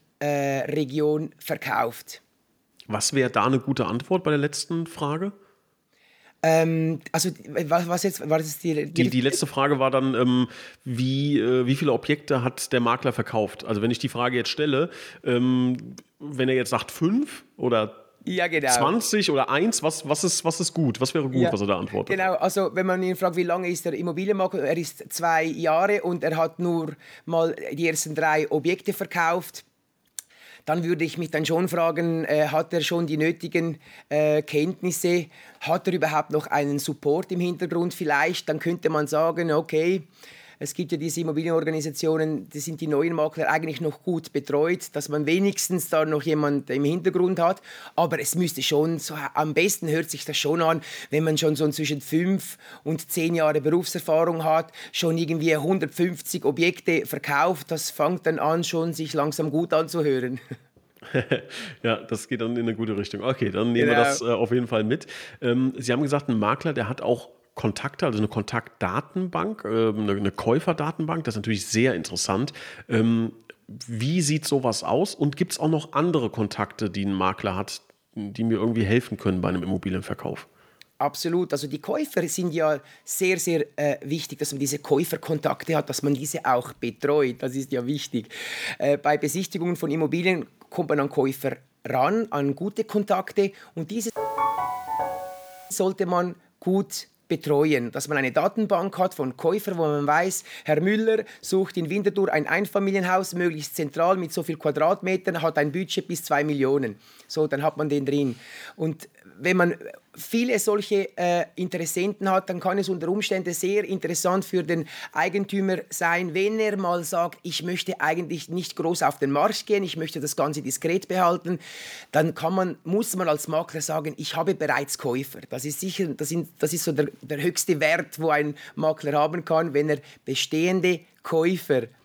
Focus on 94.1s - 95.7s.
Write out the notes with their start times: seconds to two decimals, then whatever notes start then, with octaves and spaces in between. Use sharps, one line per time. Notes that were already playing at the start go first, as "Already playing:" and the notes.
94.16 A4 C#5
94.37 A5 C#6
94.58 F#5 B5
94.88 A5
94.99 C#5 F#5